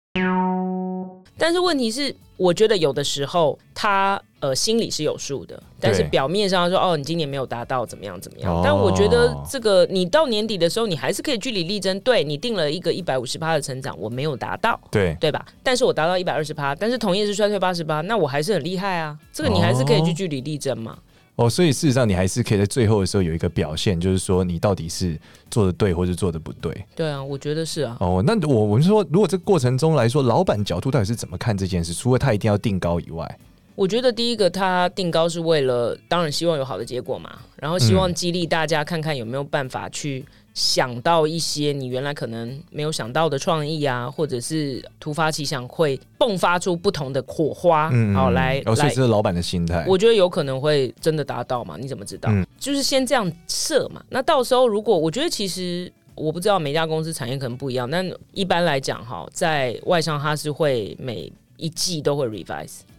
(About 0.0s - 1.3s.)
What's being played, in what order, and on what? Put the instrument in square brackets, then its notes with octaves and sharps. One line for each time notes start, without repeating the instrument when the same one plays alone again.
[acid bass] F#3